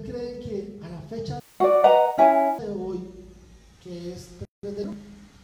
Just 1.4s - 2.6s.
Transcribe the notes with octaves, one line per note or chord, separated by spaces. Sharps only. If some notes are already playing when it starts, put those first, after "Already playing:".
F#4 D5
B4 D#5 F#5 A#5
C#4 E4 G#5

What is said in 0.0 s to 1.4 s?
cree que a la fecha